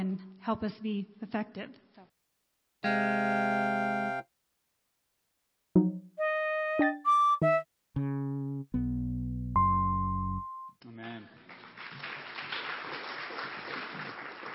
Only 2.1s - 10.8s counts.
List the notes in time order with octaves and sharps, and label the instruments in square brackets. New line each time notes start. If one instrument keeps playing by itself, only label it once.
[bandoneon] C3 F5 G5 [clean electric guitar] G#3
[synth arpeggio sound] F3 F#3 D#4
[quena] D#5
[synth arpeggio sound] D4 G5 A6
[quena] D6
[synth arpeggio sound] D#3 [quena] E5
[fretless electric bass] C#3
B1 B3
[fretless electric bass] F#1 F#2 [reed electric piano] C6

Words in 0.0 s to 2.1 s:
and help us be effective. So.